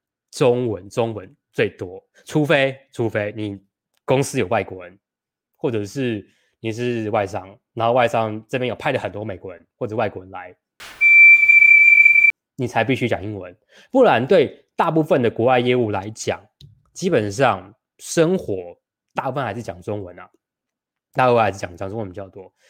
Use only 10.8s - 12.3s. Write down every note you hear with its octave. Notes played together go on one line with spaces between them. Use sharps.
D7